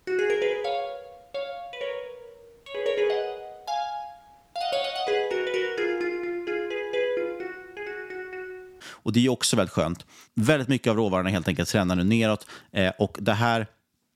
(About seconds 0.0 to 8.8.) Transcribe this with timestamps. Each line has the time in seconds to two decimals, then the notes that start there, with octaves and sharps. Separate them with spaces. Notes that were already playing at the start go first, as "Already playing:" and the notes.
0.07 F#4
0.19 G#4
0.30 A#4
0.42 G#4 B4
0.64 C#5 F5
1.34 C#5 F5
1.73 B4
1.81 A#4 C#5
2.66 C#5
2.75 G#4 B4
2.86 A#4 C#5
2.98 G#4 B4
3.10 D#5 F#5
3.67 F5 G#5
4.56 F5
4.61 D#5 F#5
4.72 C#5 F5
4.84 D#5 F#5
4.95 D#5 F#5
5.07 G#4 B4
5.31 F#4 A#4
5.47 B4
5.54 F#4 A#4
5.78 F4 G#4
6.01 F4
6.23 F4
6.47 F4 G#4
6.70 G#4 B4
6.93 G#4 B4
7.17 F4
7.40 F#4
7.77 G#4
7.87 F#4
8.10 F#4
8.33 F#4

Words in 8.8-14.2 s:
Och det är också väldigt skönt. Väldigt mycket av råvarorna helt enkelt trendar nu neråt eh, och det här